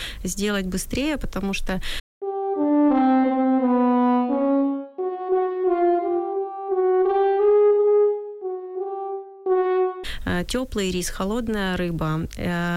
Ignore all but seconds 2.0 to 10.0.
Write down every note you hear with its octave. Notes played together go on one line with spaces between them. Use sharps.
G4
D4
C4
C4
B3
C#4
F#4
F#4
F4
G4
G4
F#4
G4
G#4
G#4
F#4
G4
F#4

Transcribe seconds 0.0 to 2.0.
сделать быстрее, потому что